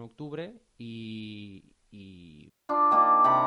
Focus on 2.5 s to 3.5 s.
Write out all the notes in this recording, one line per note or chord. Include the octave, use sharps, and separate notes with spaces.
D4 F4
D#3 A#3 D4 F4
C3 A#5 B5